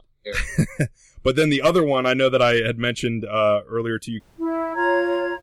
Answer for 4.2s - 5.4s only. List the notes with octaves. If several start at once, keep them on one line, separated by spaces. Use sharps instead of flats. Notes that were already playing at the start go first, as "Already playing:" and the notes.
E4
F4 C#5 A#5 G#6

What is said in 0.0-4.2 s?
yeah, yeah. But then the other one, I know that I had mentioned uh, earlier to you